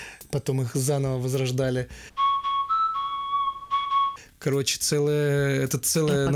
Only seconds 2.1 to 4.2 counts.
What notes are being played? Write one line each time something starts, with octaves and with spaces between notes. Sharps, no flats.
C#6
C#6
E6
C#6
C#6
C#6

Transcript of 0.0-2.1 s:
потом их заново возрождали.